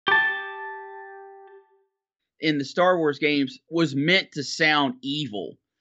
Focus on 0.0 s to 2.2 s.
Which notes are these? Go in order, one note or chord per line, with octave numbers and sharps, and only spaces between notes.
G4 A5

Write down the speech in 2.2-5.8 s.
in the Star Wars games was meant to sound evil,